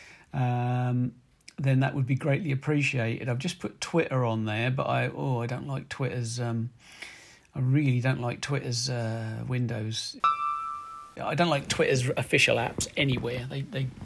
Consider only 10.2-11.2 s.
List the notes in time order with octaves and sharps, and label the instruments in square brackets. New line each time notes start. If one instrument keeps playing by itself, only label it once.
[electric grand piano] D6 E6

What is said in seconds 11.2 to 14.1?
I don't like Twitter's official apps anywhere. They they